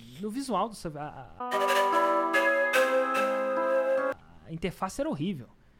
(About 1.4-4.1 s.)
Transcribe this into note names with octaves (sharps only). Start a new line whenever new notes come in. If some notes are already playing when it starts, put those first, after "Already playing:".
Already playing: B3
G3 D#5
D5
C#5
D5
E4 D5
G#4 C#5
C4 C5
G#3 C5
E4
C#4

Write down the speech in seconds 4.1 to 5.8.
a- interface era horrível.